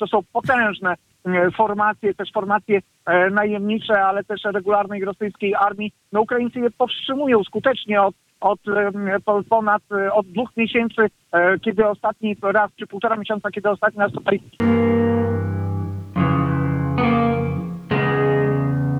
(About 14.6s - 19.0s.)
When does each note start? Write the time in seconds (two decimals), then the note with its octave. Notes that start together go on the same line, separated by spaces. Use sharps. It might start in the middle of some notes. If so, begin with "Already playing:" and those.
Already playing: G2 E3 A#3
16.16 F2 C#3 E3
16.98 B3
17.03 A#3
17.91 E2 C#3 G#3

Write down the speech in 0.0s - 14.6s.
To są potężne formacje, też formacje najemnicze, ale też regularnej rosyjskiej armii. No Ukraińcy je powstrzymują skutecznie od od po- ponad e, od dwóch miesięcy, e, kiedy ostatni raz, czy półtora miesiąca, kiedy ostatni raz tutaj